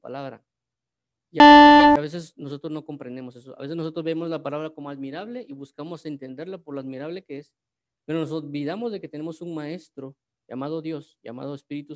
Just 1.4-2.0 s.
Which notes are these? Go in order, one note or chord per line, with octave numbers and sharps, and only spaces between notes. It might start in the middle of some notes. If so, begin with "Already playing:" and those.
Already playing: D4